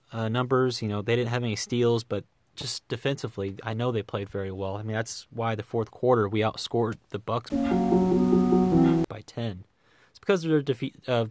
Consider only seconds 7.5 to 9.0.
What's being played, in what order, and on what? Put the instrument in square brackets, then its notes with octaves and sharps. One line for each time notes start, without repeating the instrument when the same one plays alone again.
[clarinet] A#3 [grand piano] C#4
[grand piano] F#3
F#3
[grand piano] F#3 [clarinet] B3
[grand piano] F#3
F#3
[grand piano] E3 [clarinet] C4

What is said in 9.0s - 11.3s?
by ten. It's because of their defeat of